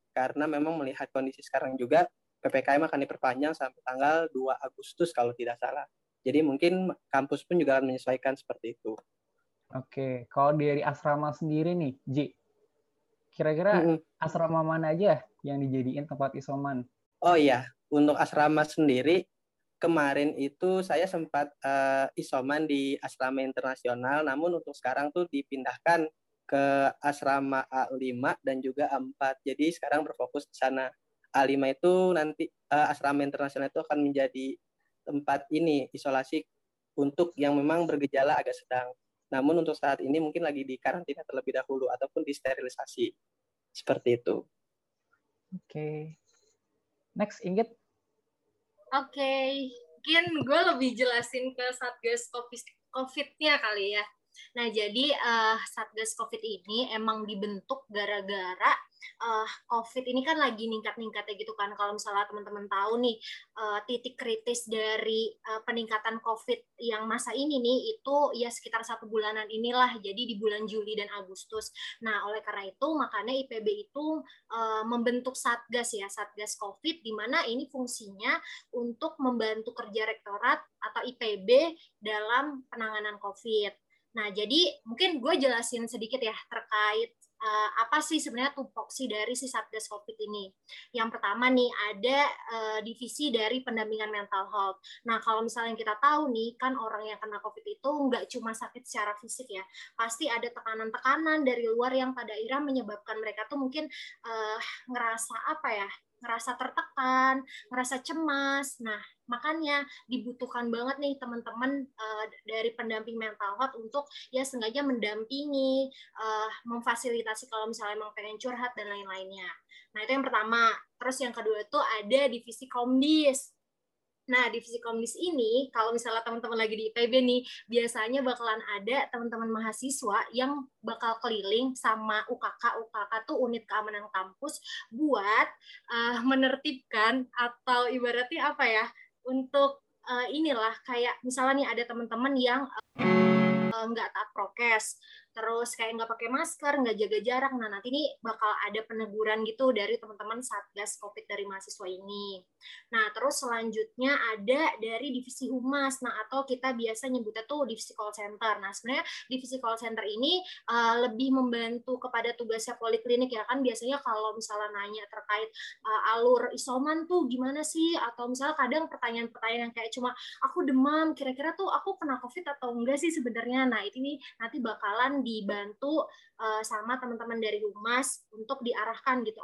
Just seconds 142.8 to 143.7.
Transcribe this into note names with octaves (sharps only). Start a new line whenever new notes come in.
C#3 F#3 A3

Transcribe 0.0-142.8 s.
karena memang melihat kondisi sekarang juga PPKM akan diperpanjang sampai tanggal 2 Agustus kalau tidak salah. Jadi mungkin kampus pun juga akan menyesuaikan seperti itu. Oke, kalau dari asrama sendiri nih, Ji, kira-kira mm -hmm. asrama mana aja yang dijadiin tempat isoman? Oh iya, untuk asrama sendiri kemarin itu saya sempat uh, isoman di asrama internasional, namun untuk sekarang tuh dipindahkan ke asrama A5 dan juga A4. Jadi sekarang berfokus di sana. A5 itu nanti uh, asrama internasional itu akan menjadi tempat ini isolasi untuk yang memang bergejala agak sedang. Namun untuk saat ini mungkin lagi di karantina terlebih dahulu ataupun disterilisasi. Seperti itu. Oke. Okay. Next, Inggit. Oke. Okay. Mungkin gue lebih jelasin ke Satgas COVID-nya kali ya. Nah, jadi uh, Satgas COVID ini emang dibentuk gara-gara uh, COVID ini kan lagi ningkat-ningkatnya gitu kan. Kalau misalnya teman-teman tahu nih uh, titik kritis dari uh, peningkatan COVID yang masa ini nih itu ya sekitar satu bulanan inilah. Jadi di bulan Juli dan Agustus. Nah oleh karena itu makanya IPB itu uh, membentuk satgas ya satgas COVID di mana ini fungsinya untuk membantu kerja rektorat atau IPB dalam penanganan COVID. Nah, jadi mungkin gue jelasin sedikit ya terkait uh, apa sih sebenarnya tupoksi dari si Satgas COVID ini. Yang pertama nih ada uh, divisi dari pendampingan mental health. Nah kalau misalnya kita tahu nih kan orang yang kena COVID itu nggak cuma sakit secara fisik ya, pasti ada tekanan-tekanan dari luar yang pada akhirnya menyebabkan mereka tuh mungkin uh, ngerasa apa ya ngerasa tertekan, ngerasa cemas. Nah, makanya dibutuhkan banget nih teman-teman uh, dari pendamping mental health untuk ya sengaja mendampingi, uh, memfasilitasi kalau misalnya emang pengen curhat dan lain-lainnya. Nah, itu yang pertama. Terus yang kedua itu ada divisi komdis. Nah, divisi komdis ini, kalau misalnya teman-teman lagi di IPB nih, biasanya bakalan ada teman-teman mahasiswa yang bakal keliling sama UKK. UKK tuh unit keamanan kampus buat uh, menertibkan atau ibaratnya apa ya, untuk uh, inilah kayak misalnya nih ada teman-teman yang